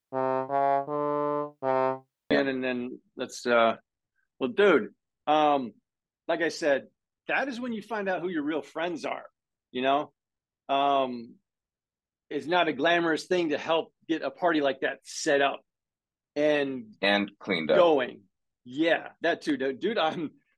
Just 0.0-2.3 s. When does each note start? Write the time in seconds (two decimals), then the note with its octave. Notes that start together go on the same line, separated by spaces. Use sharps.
0.13 C3
0.50 C#3
0.88 D3
1.63 C3